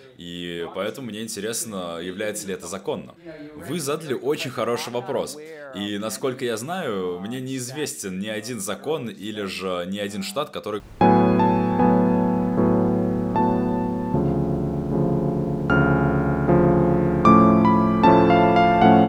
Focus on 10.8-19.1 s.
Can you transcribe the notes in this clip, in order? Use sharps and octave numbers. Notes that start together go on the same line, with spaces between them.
A2 F#3 B3 G#5
A5
A2 F#3 B3 G#5
A2 F#3 B3
A2 F#3 B3 A5
D2 C#3 F3
D2 C#3 F3
D2 C#3 F3 F6
D2 C#3 F3
A2 F3 A3 C#4 D6
B5
A2 F3 A3 C#4 A5
F5
F5
A2 F3 A3 C#4 F#5